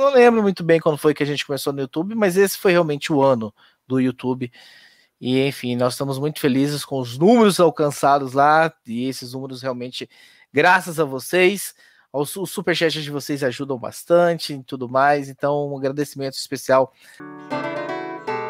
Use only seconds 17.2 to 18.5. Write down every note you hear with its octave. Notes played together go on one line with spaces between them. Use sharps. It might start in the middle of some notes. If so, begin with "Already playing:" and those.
Already playing: D3 F#3
C#3 E3 A3 C4 D4
D4 E4
D#4 F4
E4 F#4
B2 G#3 G4 A4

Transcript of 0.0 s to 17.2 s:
Não lembro muito bem quando foi que a gente começou no YouTube, mas esse foi realmente o ano do YouTube. E enfim, nós estamos muito felizes com os números alcançados lá. E esses números realmente, graças a vocês, os, os superchats de vocês ajudam bastante e tudo mais. Então, um agradecimento especial